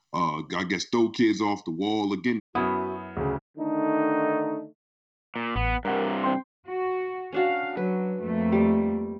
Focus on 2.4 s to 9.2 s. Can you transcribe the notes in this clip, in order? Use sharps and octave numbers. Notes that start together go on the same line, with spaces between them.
F#2 B3 E4 F#4 D#6
D2 C#3 G#4
D3 D#3 A3 D4 D#4
A#2
A1 B3
G2 C3 A#4 F#5
C4 G5 C6
F#4
C#4 D4 F#4 F5
F#3 B4
F2 A3 A#3
G3